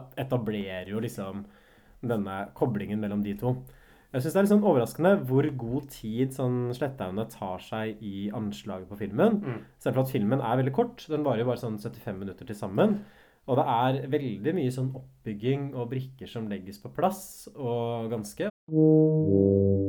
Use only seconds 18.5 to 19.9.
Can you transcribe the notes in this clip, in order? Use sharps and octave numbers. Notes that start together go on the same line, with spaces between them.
D#3
G2